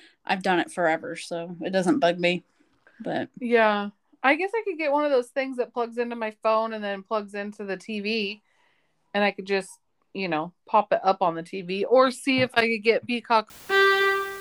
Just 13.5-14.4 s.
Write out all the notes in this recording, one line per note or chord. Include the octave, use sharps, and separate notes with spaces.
G4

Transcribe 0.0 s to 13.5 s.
I've done it forever, so it doesn't bug me. But Yeah. I guess I could get one of those things that plugs into my phone and then plugs into the TV and I could just, you know, pop it up on the TV or see if I could get Peacock